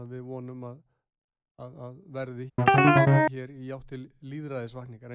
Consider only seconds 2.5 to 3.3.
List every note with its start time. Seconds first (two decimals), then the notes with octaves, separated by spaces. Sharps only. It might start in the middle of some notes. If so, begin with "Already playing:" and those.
2.58 B2
2.68 G4
2.74 C#3
2.78 F#4
2.84 D3
2.87 F4
2.96 C#3 E4
3.07 C#3 D#4